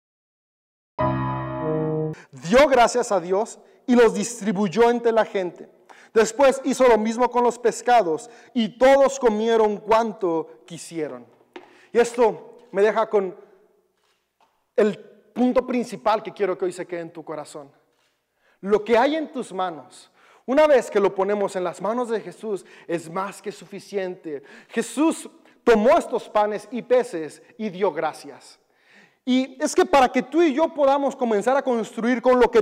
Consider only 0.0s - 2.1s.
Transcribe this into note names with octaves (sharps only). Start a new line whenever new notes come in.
C2 D#5 B5
D#3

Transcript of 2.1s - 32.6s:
dio gracias a Dios y los distribuyó entre la gente. Después hizo lo mismo con los pescados y todos comieron cuanto quisieron. Y esto me deja con el punto principal que quiero que hoy se quede en tu corazón. Lo que hay en tus manos, una vez que lo ponemos en las manos de Jesús, es más que suficiente. Jesús tomó estos panes y peces y dio gracias. Y es que para que tú y yo podamos comenzar a construir con lo que